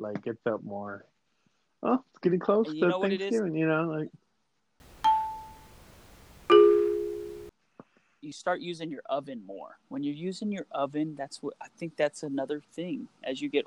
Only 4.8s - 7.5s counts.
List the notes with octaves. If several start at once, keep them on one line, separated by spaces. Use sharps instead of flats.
A5
F4 G#4